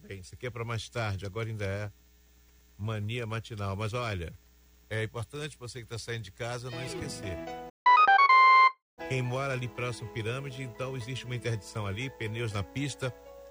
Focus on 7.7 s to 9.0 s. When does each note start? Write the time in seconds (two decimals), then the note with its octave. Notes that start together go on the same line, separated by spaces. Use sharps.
7.86 B5
7.97 D#6
8.08 G5
8.18 C#6
8.29 C6